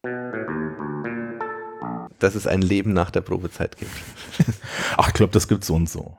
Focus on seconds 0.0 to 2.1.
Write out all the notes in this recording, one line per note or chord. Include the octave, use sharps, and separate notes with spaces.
B2
A2
D#2
D2
A#2
A4
A#1